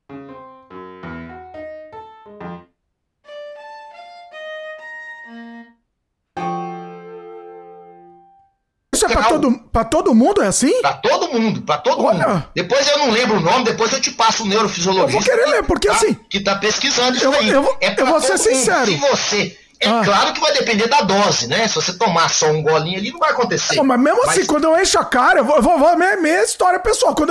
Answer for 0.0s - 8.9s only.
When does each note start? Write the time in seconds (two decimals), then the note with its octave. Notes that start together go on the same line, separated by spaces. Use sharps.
0.09 C#3
0.29 C4
0.70 F#2
1.03 E2
1.29 F#4
1.54 D#4
1.93 A4
2.26 G#3
2.41 F2
3.25 D5
3.58 A5
3.93 F5
4.31 D#5
4.79 A#5
5.27 A#3
6.37 F3 F#4 A4 D5 D#5 G5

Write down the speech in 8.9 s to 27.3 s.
Isso é para todo, pra todo mundo? É assim? Para todo mundo, para todo Olha. mundo. Depois eu não lembro o nome, depois eu te passo o neurofisiologista. Eu vou querer ler, porque tá, assim. Que tá pesquisando isso eu, aí. Eu, é eu vou ser sincero. Se você é ah. claro que vai depender da dose, né? Se você tomar só um golinho ali, não vai acontecer. Não, mas mesmo mas... assim, quando eu encho a cara, eu vou, vou, vou minha, minha história pessoal, quando